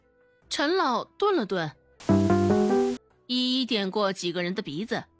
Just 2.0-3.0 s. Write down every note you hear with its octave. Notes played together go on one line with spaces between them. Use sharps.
G2 E4
G2 F4
G#3 F#4
B3 G4